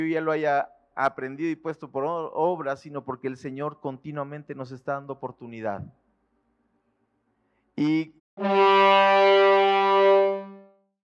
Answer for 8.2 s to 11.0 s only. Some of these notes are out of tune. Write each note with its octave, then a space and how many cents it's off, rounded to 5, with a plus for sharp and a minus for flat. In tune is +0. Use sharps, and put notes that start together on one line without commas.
G3 +0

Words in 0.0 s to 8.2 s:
ya lo haya aprendido y puesto por obra, sino porque el Señor continuamente nos está dando oportunidad. Y